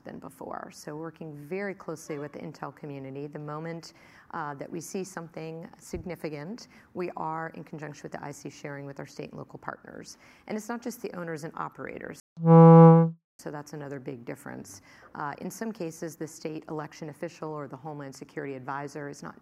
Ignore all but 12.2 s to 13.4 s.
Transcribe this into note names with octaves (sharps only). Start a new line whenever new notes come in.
E3